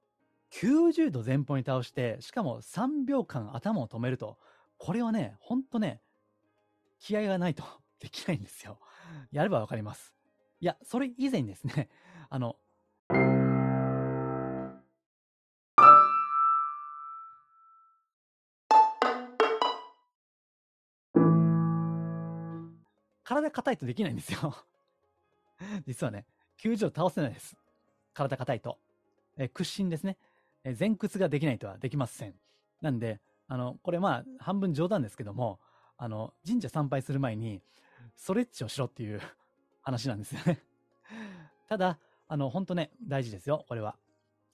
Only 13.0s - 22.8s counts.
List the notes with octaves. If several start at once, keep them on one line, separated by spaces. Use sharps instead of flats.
C2 C3 C7
D6 E6
A5
B3
A4
B5
A2 E3